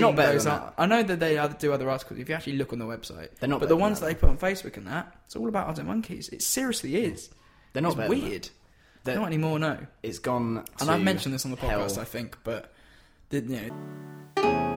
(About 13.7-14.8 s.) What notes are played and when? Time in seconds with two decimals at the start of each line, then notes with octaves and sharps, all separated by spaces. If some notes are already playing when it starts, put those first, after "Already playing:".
Already playing: D3 F#3 A3 D4
14.37 G4
14.43 E2 C3 E3 A3 C#4 G#4